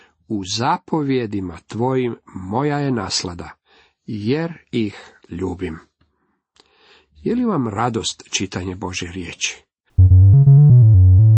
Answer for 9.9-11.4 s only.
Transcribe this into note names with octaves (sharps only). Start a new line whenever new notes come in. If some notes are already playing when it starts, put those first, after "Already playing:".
F#2
F#2
G2
C#3
C#3
D3
B2
A2
F#2
A2